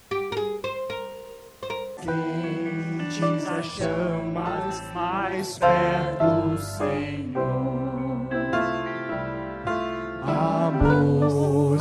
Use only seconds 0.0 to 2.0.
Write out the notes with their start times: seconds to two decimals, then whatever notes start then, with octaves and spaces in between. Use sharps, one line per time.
0.11 G4
0.32 A#4
0.37 G#4
0.64 C5
0.90 A#4
1.63 C5
1.70 A#4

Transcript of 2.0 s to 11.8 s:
quentes as chamas, mais perto o Senhor. Amor